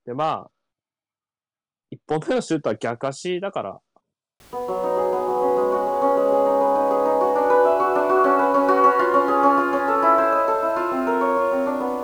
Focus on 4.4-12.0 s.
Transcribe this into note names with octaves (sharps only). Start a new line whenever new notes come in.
B3
F#3
D#4
G#4
B3
F#3
C#4
G#3
F#4
G#3
C#4
G#3
G#4
D#4
B4
D#4
G#4
D#4
F#4
D4
B4
E5
F#4
D4
F#4
C#4
B4
C#4
F#4
C#4
F4
C#4
G#4
C#4
F4
C#4
A4
E4
C5
D#5
A4
E4
F4
C4
A#4
C#5
F4
C4
D4
B3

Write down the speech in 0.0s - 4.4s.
で、まあ、一本目のシュートは逆足だから、